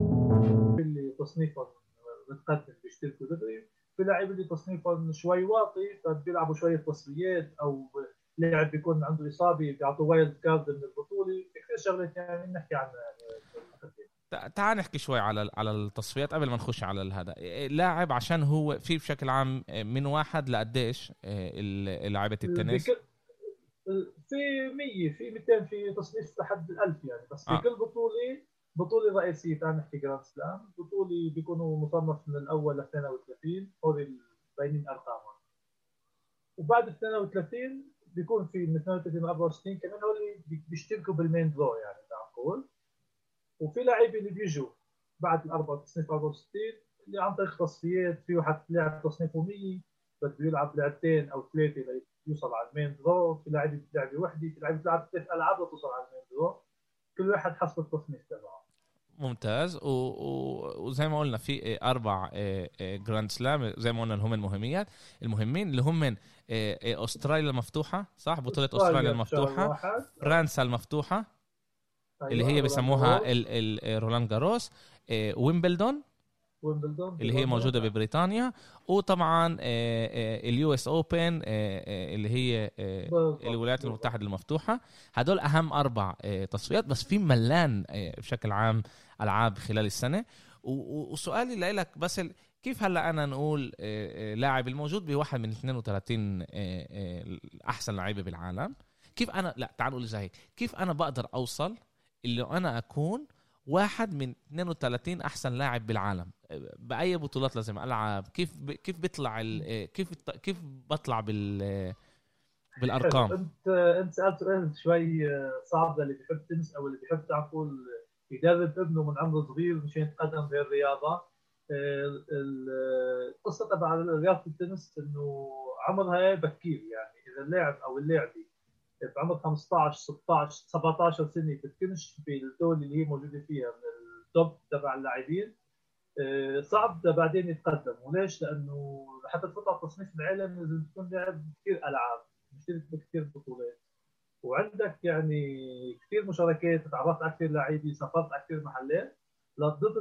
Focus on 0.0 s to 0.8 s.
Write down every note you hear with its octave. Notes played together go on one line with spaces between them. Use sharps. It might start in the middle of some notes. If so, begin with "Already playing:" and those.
Already playing: E2 A2 G#3
B2
A2
A2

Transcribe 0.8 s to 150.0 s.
اللي تصنيفهم متقدم بيشتركوا دغري. في لاعب اللي تصنيفهم شوي واطي فبيلعبوا شوية تصفيات أو لاعب بيكون عنده إصابة بيعطوا wild card من البطولة في كثير شغلات يعني نحكي. تع- تعال نحكي شوي على على التصفيات قبل ما نخش على هذا لاعب عشان هو في بشكل عام من واحد لقديش لاعيبه التنس بكل- في 100 في 200 في تصنيف لحد ال 1000 يعني بس في آه. كل بطولة بطولة رئيسية تعال نحكي Grand Slam. بطولة بيكونوا مصنف من الأول ل 32 هول باينين ارقامهم وبعد ال 32 بيكون في من 32 ل 64 كمان هول بي- بيشتركوا بال main draw يعني تعال نقول. وفي لاعبين اللي بيجوا بعد تصنيف 64 اللي عن طريق تصفيات في واحد لاعب تصنيفه 100 بده يلعب لعبتين أو ثلاثة ليوصل على ال main draw في لاعب لعبه وحده في لاعب بيلعب ثلاث ألعاب لتوصل على ال main draw كل واحد حسب التصنيف تبعه. ممتاز. و... و... وزي ما قلنا في أربع آه، آه، Grand Slam زي ما قلنا اللي هم المهميات. المهمين اللي هم آه، آه، أستراليا المفتوحة صح؟ بطولة أستراليا المفتوحة. فرنسا المفتوحة أيوة، اللي هي ال... ال... آه، رولان جاروس آه، ويمبلدون اللي هي موجودة ببريطانيا وطبعا ال US Open اللي هي آه، الولايات. المتحدة المفتوحة. هدول أهم أربع آه، تصفيات بس في ملان آه، بشكل عام ألعاب خلال السنة. وسؤالي لك بس كيف هلأ أنا نقول لاعب الموجود بواحد من 32 آه، آه، احسن لعيبة بالعالم؟ كيف أنا لأ تعال نقول زي هيك كيف أنا بقدر أوصل اللي أنا أكون واحد من 32 أحسن لاعب بالعالم. آه، بأي بطولات لازم ألعب؟ كيف ب... كيف بيطلع ال... آه، كيف كيف بطلع بال آه، بالأرقام؟ أنت أنت سألت سؤال شوي صعب للي بيحب تنس أو اللي بيحب تعرفوا يدرب ابنه من عمر صغير مشان يتقدم بهالرياضه ال- ال- القصة تبع رياضة التنس إنه عمرها بكير يعني. إذا اللاعب أو اللاعبه بعمر 15 16 17 سنة بتكونش بالدولة اللي هي موجودة فيها من التوب تبع اللاعبين. آه، صعب بعدين يتقدم. وليش؟ لأنه لحتى تفوت على التصنيف العالمي لازم تكون لاعب كثير ألعاب مشترك بكثير بطولات. وعندك يعني كثير مشاركات تعرفت على كثير لعيبه سافرت على كثير محلات. لتقدر